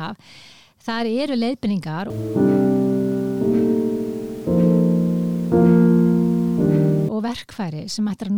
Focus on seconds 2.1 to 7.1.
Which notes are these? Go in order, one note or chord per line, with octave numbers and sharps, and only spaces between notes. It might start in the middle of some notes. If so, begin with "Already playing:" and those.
Already playing: A2 A3 D#4
C3 G3 D4
A#2 A3 D#4 G4
F3 A#3 D#4 A4 C5
F3 A#3 F4 A#4
D#3 G3 D4